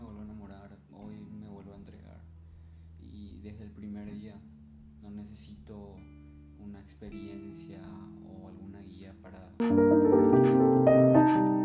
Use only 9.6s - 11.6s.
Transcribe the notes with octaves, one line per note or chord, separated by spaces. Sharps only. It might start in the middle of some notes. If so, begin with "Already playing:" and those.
Already playing: A#3
G2
A#4
D#4
A4
A#3 G4
A4
C3 G4
C4
A4
C3
D#5
C3
D#4 A5
G3